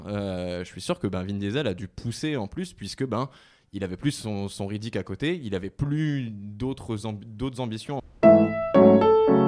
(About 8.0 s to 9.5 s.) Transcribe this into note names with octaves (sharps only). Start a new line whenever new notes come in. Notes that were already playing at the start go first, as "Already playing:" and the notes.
G#2 E3 A3 E5
G#2 F#3 A3 C#4 C#5
A4
C#3 F#3 A3 C#4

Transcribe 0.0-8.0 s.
Je suis sûr que ben Vin Diesel a dû pousser en plus puisque ben il avait plus son, son Riddick à côté, il avait plus d'autres amb- d'autres ambitions